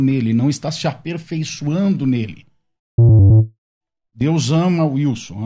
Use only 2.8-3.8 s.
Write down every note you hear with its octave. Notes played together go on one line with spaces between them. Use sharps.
A#2
A2
G2
A2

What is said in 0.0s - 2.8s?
nele. Não está se aperfeiçoando nele.